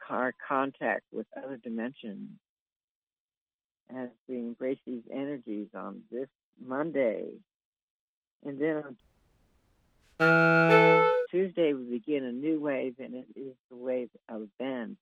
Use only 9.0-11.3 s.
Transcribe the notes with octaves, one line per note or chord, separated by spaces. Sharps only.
E3 F6
A4 B4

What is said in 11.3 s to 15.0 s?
Tuesday, we begin a new wave, and it is the wave of Ben.